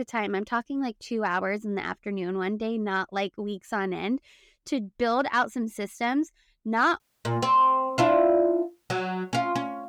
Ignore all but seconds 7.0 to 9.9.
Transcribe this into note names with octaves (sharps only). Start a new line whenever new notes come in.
A#2
C4
D4 E4 F4
F#3
C#4 F4
C#4